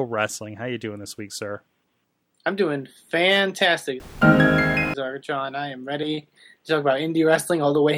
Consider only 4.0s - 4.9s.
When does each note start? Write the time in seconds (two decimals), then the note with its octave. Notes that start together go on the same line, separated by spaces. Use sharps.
4.21 D#2 D#3 G#3 C4 F6
4.40 G#6
4.58 C7
4.77 D#7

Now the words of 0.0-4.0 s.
Wrestling. How you doing this week, sir? I'm doing fantastic,